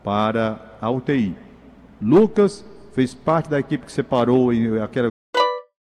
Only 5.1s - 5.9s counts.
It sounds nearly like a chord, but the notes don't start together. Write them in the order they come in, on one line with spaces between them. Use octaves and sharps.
B4 B5 D5